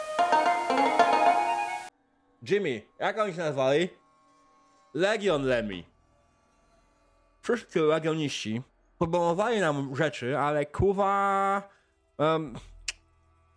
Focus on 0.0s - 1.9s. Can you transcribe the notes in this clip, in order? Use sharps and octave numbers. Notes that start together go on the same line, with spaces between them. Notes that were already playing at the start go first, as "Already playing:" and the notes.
Already playing: D#5
F4
D#4
F#5
F4 F5
C4
C#4
D#4 F#5
F4 F#5
G#5
D#4
G#5
F4 F#5
G#5
A#5
G#5
F#5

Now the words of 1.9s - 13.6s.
Jimmy, jak oni się nazwali? Legion Lemmy. Wszyscy legioniści Próbowali nam rzeczy, ale kuwa... Um,